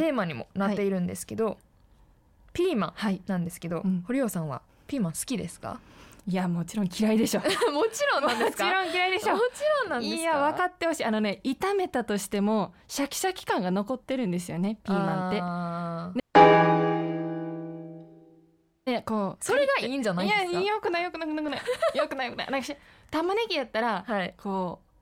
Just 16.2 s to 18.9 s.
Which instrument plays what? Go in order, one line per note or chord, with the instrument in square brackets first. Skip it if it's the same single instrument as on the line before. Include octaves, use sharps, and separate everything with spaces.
[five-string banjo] E3 D#4 G4 G#4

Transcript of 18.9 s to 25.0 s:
ンねこうそれがいいんじゃないですか？いやよくないよくないよくないよくない。よ くない。なんかし玉ねぎやったらはい。こ